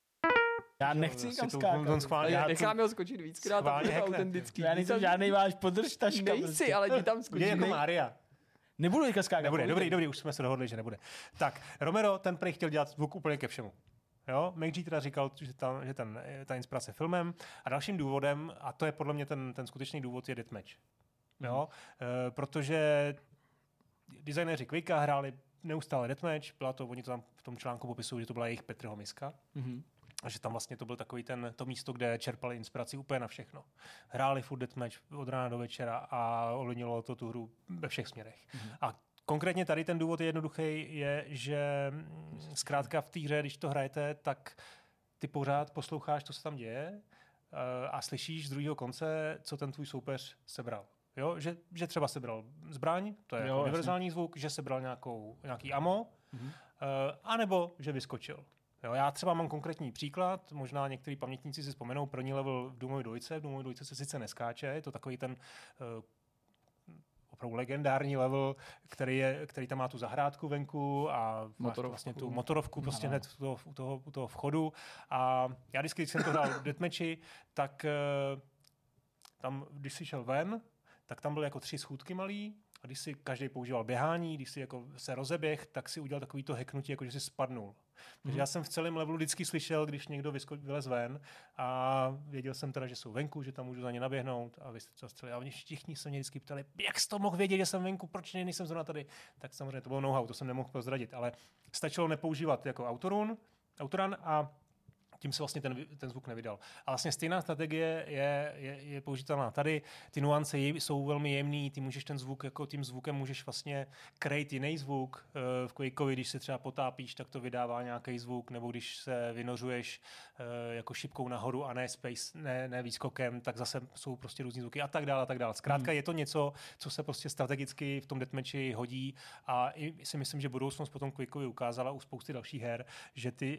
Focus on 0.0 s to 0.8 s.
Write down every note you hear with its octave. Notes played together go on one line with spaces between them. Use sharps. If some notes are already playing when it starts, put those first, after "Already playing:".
E4
B4
A#4